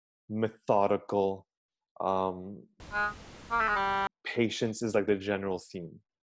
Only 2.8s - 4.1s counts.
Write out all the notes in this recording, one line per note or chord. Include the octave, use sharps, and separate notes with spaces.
G#3
A#3
A3
G#3
G3